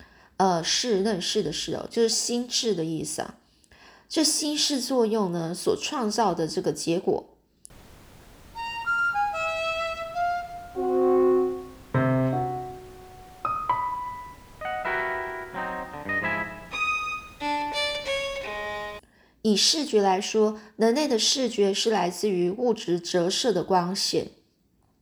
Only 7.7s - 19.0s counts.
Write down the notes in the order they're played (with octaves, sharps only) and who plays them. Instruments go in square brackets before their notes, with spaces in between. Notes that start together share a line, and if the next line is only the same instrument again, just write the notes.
[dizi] A#5
F6
G#5
E5
F5
[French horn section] C4 F#4
[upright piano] C3
F#4
D#6
B5
[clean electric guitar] D#5 F#5
E4 F#4 G4 A#4 B4 E5
F#3 C4 D#4
D3
G2 D#5
G#2 F3 E4 E5 G#5
[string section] D#6
[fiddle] D4
D5
C#5
G#3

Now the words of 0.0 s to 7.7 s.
呃，是认识的是哦，就是心智的意思啊。这心视作用呢，所创造的这个结果，